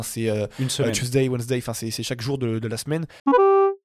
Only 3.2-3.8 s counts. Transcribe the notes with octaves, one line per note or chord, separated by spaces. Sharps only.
C#4
B4
G4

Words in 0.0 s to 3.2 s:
c'est euh, Une euh, semaine. Tuesday, Wednesday, enfin c'est c'est chaque jour de, de la semaine